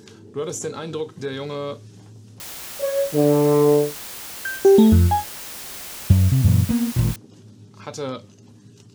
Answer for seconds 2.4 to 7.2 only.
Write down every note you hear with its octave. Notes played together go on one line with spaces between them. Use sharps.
C#5
D3
G6
G4
A3
F2
G#5
F#2
C3
F#2 A#2 D#3 E3
A#3 B3
G#1 C#2 A#2